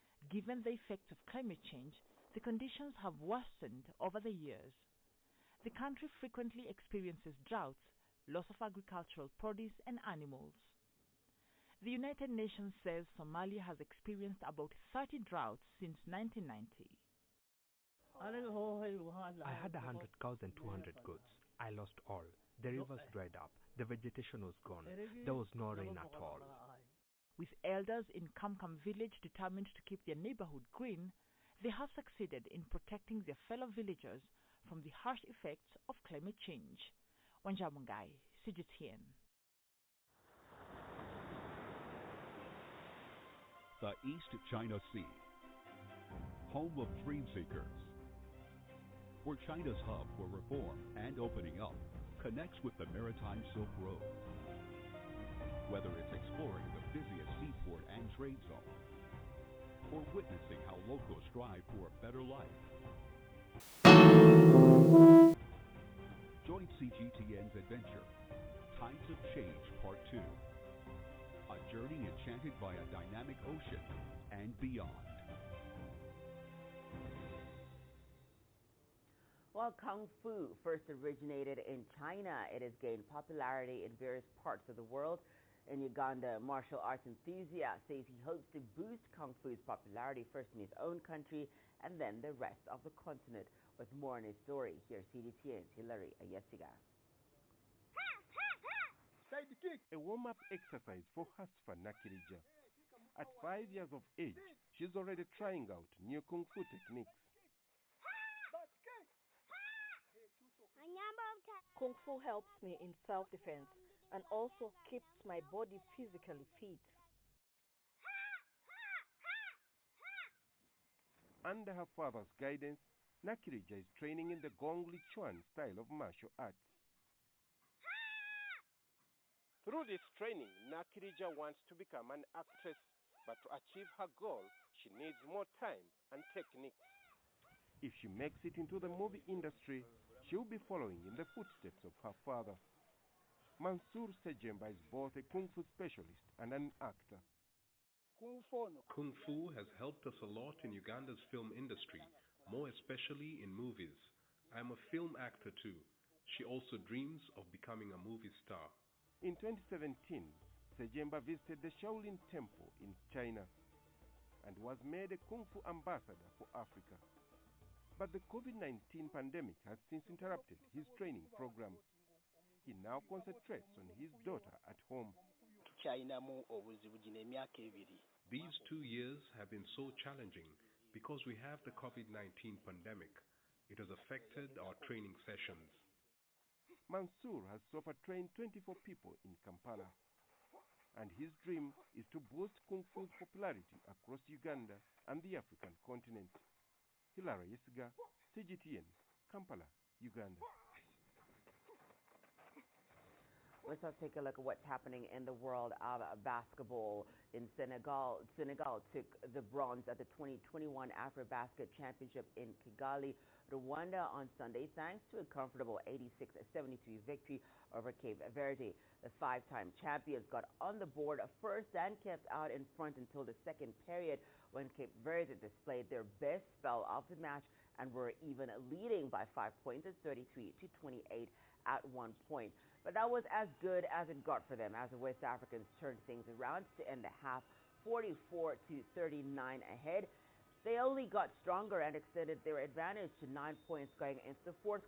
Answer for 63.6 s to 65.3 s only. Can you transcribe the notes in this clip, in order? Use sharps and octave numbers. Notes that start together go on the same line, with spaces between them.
D#3 E3 F#3 A3 A#3 F#4 A4
C3
E4